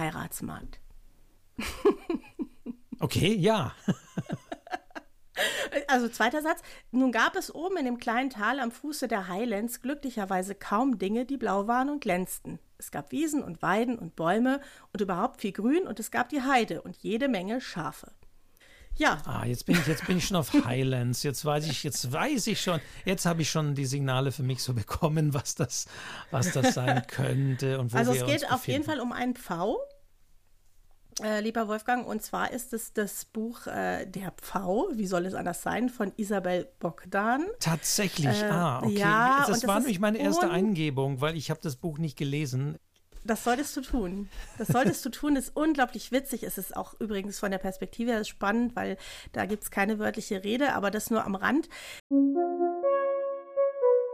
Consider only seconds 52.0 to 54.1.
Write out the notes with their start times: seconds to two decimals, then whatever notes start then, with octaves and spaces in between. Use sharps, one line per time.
52.11 C#4
52.35 F4
52.59 F4
52.83 C#5
53.56 C#5
53.82 B4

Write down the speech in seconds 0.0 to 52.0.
Heiratsmarkt. okay, ja. Also zweiter Satz. Nun gab es oben in dem kleinen Tal am Fuße der Highlands glücklicherweise kaum Dinge, die blau waren und glänzten. Es gab Wiesen und Weiden und Bäume und überhaupt viel Grün und es gab die Heide und jede Menge Schafe. Ja. Ah, jetzt bin ich, jetzt bin ich schon auf Highlands. Jetzt weiß ich, jetzt weiß ich schon, jetzt habe ich schon die Signale für mich so bekommen, was das, was das sein könnte und wo Also es geht auf jeden Fall um einen Pfau, äh, lieber Wolfgang, und zwar ist es das Buch äh, Der Pfau, wie soll es anders sein, von Isabel Bogdan. Tatsächlich, äh, ah, okay. Ja, das, das war nämlich meine erste Eingebung, weil ich habe das Buch nicht gelesen. Das solltest du tun. Das solltest du tun. Ist unglaublich witzig. Es ist auch übrigens von der Perspektive her spannend, weil da gibt es keine wörtliche Rede, aber das nur am Rand.